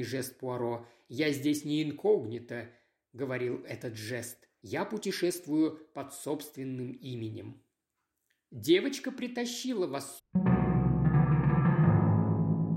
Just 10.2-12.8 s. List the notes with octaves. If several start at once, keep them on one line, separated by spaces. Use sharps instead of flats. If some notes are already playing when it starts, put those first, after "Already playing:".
F#3
C2 B2 D#3 F3
D#3
D3 E3
D#3
F3
D3 E3
D#3 F3
A1 G#2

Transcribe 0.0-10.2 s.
жест Пуаро. «Я здесь не инкогнито»,– говорил этот жест. «Я путешествую под собственным именем». «Девочка притащила вас